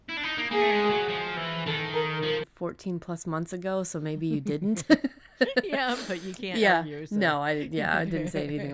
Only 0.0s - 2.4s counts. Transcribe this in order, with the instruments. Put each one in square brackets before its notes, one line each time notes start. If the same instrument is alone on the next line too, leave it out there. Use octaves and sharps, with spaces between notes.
[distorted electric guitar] E4
D4
D#4
A#3
[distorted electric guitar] A#3 [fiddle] G#4
[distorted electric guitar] A3
G#3
F#3
F3
E3
[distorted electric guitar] D#3 [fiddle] A4
[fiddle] A#4
[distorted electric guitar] F3